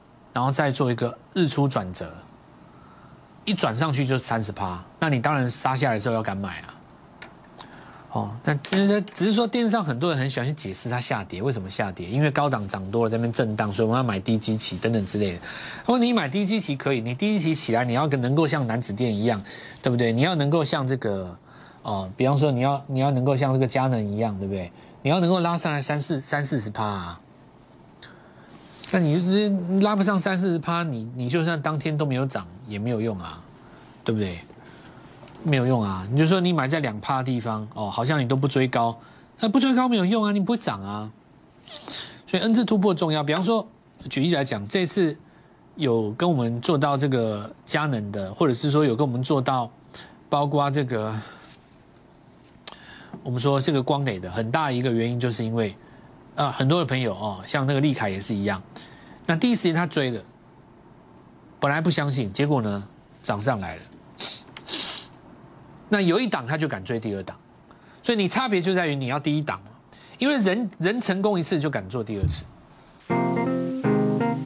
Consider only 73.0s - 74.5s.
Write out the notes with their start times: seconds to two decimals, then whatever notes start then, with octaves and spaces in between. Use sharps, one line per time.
73.10 C3 F3 A#3
73.36 A#3
73.47 C4
73.84 C3 D#3 G#3
74.20 A#3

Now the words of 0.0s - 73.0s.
然后再做一个日出转折。一转上去就是三十趴，那你当然杀下来的时候要敢买啊。哦，那只是说电视上很多人很喜欢去解释它下跌为什么下跌，因为高档涨多了在那边震荡，所以我们要买低基期等等之类的。如果你买低基期可以，你低基期起来你要能够像南子店一样，对不对？你要能够像这个哦，比方说你要你要能够像这个佳能一样，对不对？你要能够拉上来三四三四十趴啊，那你拉不上三四十趴，你你就算当天都没有涨也没有用啊，对不对？没有用啊！你就说你买在两趴地方哦，好像你都不追高，那不追高没有用啊，你不会涨啊。所以 N 字突破重要。比方说，举例来讲，这次有跟我们做到这个佳能的，或者是说有跟我们做到，包括这个。我们说这个光磊的很大一个原因，就是因为啊，很多的朋友哦，像那个利凯也是一样。那第一时间他追了，本来不相信，结果呢涨上来了。那有一档他就敢追第二档，所以你差别就在于你要第一档因为人人成功一次就敢做第二次。